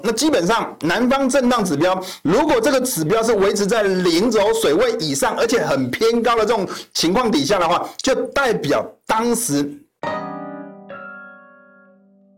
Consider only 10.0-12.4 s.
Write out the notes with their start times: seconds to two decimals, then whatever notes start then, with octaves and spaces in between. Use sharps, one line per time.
10.03 G3 B3 C#4 D4 D#5 A#5
10.90 C#5 E6 F6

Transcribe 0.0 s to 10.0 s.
那基本上，南方震荡指标，如果这个指标是维持在零轴水位以上，而且很偏高的这种情况底下的话，就代表当时